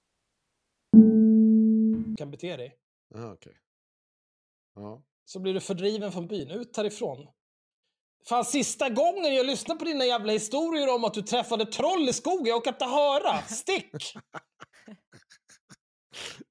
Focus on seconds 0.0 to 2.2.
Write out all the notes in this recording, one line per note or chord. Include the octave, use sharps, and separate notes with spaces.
A3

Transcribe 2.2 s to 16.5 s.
kan bete dig. Aha, okej. Ja. Så blir du fördriven från byn, ut härifrån. Fan, sista gången jag lyssnar på dina jävla historier om att du träffade troll i skogen, jag orkar inte höra! Stick!